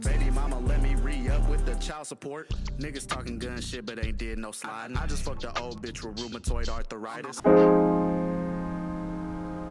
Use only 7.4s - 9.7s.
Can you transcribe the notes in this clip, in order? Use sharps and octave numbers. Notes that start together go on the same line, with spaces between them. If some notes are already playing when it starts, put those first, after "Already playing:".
F3 G#3 C4 D#4 G#4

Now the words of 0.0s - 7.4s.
Baby mama let me re up with the child support. Niggas talking gun shit, but ain't did no sliding. I just fucked the old bitch with rheumatoid arthritis.